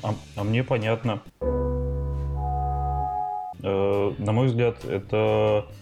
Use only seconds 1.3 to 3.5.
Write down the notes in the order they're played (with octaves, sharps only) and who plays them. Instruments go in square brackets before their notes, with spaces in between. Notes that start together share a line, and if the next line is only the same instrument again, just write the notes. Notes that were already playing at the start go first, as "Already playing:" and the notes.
[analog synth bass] C#2 [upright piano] B3
[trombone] G#4 [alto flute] F#5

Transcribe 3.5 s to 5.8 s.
Э, на мой взгляд, это